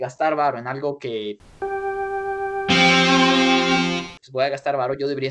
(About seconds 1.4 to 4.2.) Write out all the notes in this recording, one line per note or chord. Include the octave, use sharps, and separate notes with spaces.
G4
F3 C4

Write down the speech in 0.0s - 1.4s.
gastar varo en algo que